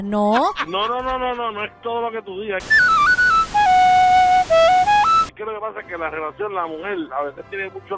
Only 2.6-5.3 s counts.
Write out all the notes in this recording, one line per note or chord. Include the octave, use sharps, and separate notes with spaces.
A6
F#6
E6
D6
F#6
F#6
E6
G#5
F#5
E5
F#5
G#5
E6